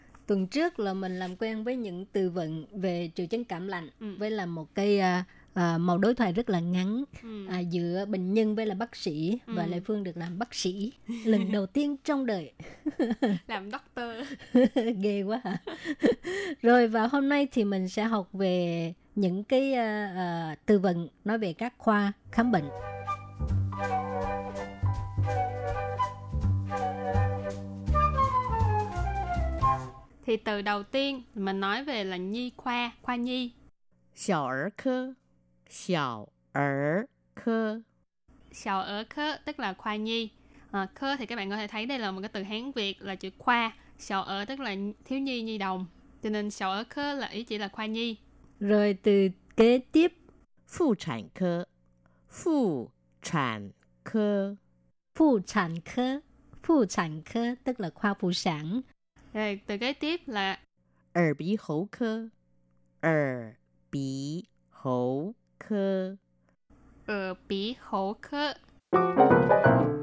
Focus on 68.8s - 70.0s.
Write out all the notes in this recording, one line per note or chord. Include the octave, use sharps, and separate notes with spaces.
F3 F#4 D6
C#3 G#3 C4 A#4 D5 F#5
C#2 B2 F3 A#3 A#4 B4
B4 C5 D5 D#5 G#5
B1 A#2 C4 E4 A#4 F#6
D3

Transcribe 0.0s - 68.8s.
Tuần trước là mình làm quen với những từ vựng về triệu chứng cảm lạnh Ừ. với là một cái à, à, màu đối thoại rất là ngắn Ừ. à, giữa bệnh nhân với là bác sĩ và Ừ. Lệ Phương được làm bác sĩ lần đầu tiên trong đời Làm doctor. ghê quá hả rồi và hôm nay thì mình sẽ học về những cái à, à, từ vựng nói về các khoa khám bệnh Thì từ đầu tiên mình nói về là nhi khoa, khoa nhi. 小儿科，小儿科，Sào ở khơ tức là khoa nhi. À, khơ thì các bạn có thể thấy đây là một cái từ Hán Việt là chữ khoa. Sào ở tức là thiếu nhi nhi đồng. Cho nên sào ở khơ là ý chỉ là khoa nhi. rồi từ kế tiếp 妇产科，妇产科，phụ sản科 phụ sản科tức là khoa phụ sản Rồi từ kế tiếp là 耳鼻喉科，耳鼻喉 科，ờ bỉ hổ khơ